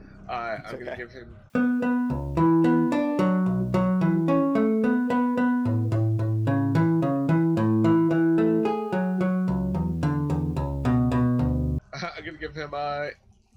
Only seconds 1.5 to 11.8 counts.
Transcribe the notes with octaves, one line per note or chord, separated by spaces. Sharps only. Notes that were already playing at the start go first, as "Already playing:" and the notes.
B3
B3
C#2
E3
B3
D4
F#3
B1
F#3
E3
C#4
A3
B3
B3
B3
A2
A2
A2
C#3
E3
C#3
E3
A2
E3
E3
A3
G#4
F#3
F#3
C#2
E2
D3
E2
C#2
B2
B2
D2